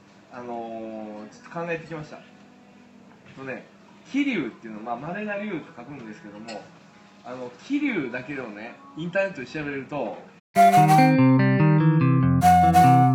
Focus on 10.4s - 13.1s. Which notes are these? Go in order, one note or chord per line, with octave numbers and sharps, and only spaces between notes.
G3 F5
F#5
D#3
G5
C4
C3
G3
D#3
E3
C3
F2
F2 F#5
E3
F#5
C3